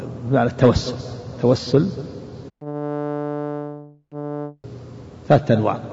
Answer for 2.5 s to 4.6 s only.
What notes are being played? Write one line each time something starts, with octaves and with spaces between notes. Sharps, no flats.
D3
D3